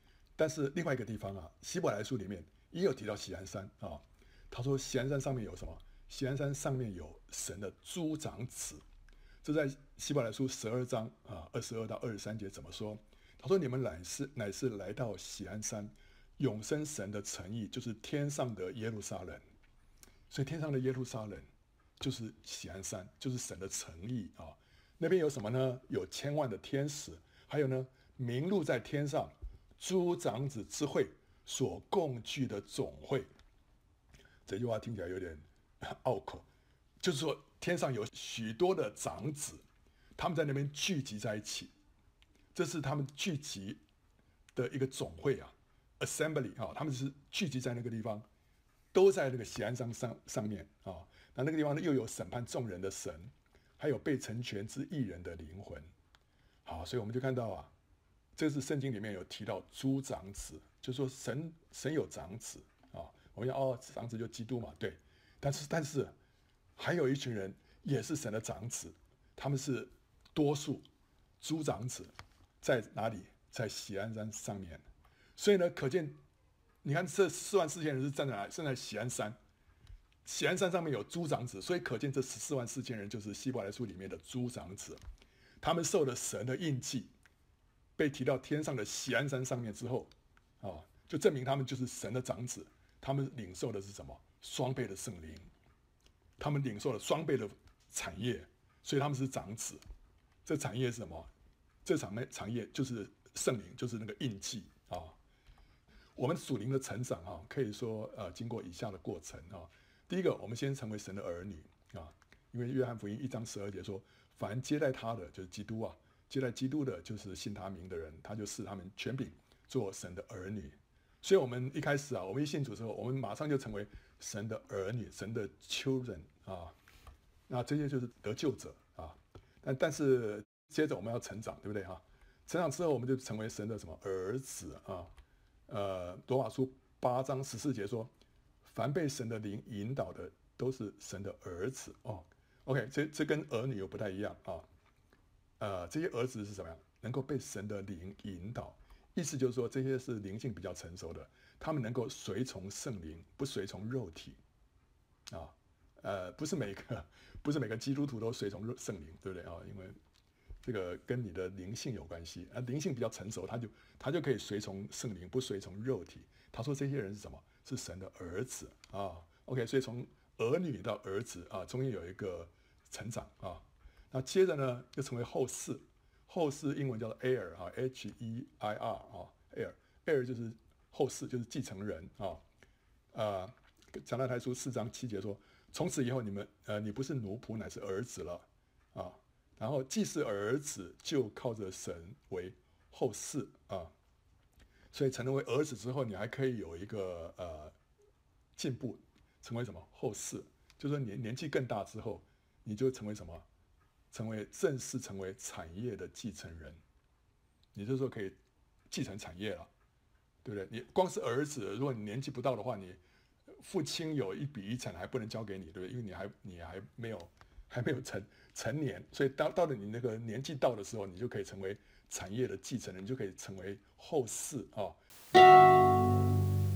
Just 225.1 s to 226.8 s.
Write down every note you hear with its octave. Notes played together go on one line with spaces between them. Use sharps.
G1 G2 F#4 E5 F5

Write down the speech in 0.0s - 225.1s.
但是另外一个地方啊，希伯来书里面也有提到锡安山啊。他说锡安山上面有什么？锡安山上面有神的诸长子。这在希伯来书十二章啊二十二到二十三节怎么说？他说：“你们乃是乃是来到锡安山，永生神的诚意，就是天上的耶路撒冷。所以天上的耶路撒冷就是喜安山，就是神的诚意啊。那边有什么呢？有千万的天使，还有呢，名录在天上诸长子之会所共聚的总会。这句话听起来有点拗口，就是说天上有许多的长子，他们在那边聚集在一起。”这是他们聚集的一个总会啊，assembly 啊，他们是聚集在那个地方，都在那个锡安山上上面啊。那那个地方呢，又有审判众人的神，还有被成全之艺人的灵魂。好，所以我们就看到啊，这是圣经里面有提到诸长子，就说神神有长子啊。我们讲哦，长子就基督嘛，对。但是但是还有一群人也是神的长子，他们是多数诸长子。在哪里？在喜安山上面，所以呢，可见，你看这四万四千人是站在哪里？站在喜安山，喜安山上面有诸长子，所以可见这十四万四千人就是希伯来书里面的诸长子，他们受了神的印记，被提到天上的锡安山上面之后，啊，就证明他们就是神的长子，他们领受的是什么？双倍的圣灵，他们领受了双倍的产业，所以他们是长子，这产业是什么？这场呢，产业就是圣灵，就是那个印记啊。我们属灵的成长啊，可以说呃，经过以下的过程啊。第一个，我们先成为神的儿女啊，因为约翰福音一章十二节说，凡接待他的就是基督啊，接待基督的就是信他名的人，他就赐他们权柄做神的儿女。所以，我们一开始啊，我们一信主之后，我们马上就成为 神的儿女，神的 children 啊。那这些就是得救者啊。但但是。接着我们要成长，对不对哈？成长之后，我们就成为神的什么儿子啊？呃，罗马书八章十四节说：“凡被神的灵引导的，都是神的儿子。”哦，OK，这这跟儿女又不太一样啊。呃，这些儿子是什么样？能够被神的灵引导，意思就是说，这些是灵性比较成熟的，他们能够随从圣灵，不随从肉体啊。呃，不是每个，不是每个基督徒都随从圣灵，对不对啊？因为这个跟你的灵性有关系啊，灵性比较成熟，他就他就可以随从圣灵，不随从肉体。他说这些人是什么？是神的儿子啊。OK，所以从 儿女到儿子啊，中间有一个成长啊。那接着呢，就成为后嗣，后嗣英文叫做 heir 啊，H-E-I-R 啊，heir，heir 就是 后嗣，就是继承人啊。啊，加拉太书四章七节说，从此以后你们呃，你不是奴仆，乃是儿子了啊。然后既是儿子，就靠着神为后嗣啊，所以成为儿子之后，你还可以有一个呃进步，成为什么后嗣？就是说年年纪更大之后，你就成为什么？成为正式成为产业的继承人，你就说可以继承产业了，对不对？你光是儿子，如果你年纪不到的话，你父亲有一笔遗产还不能交给你，对不对？因为你还你还没有。还没有成成年，所以到到了你那个年纪到的时候，你就可以成为产业的继承人，你就可以成为后世啊、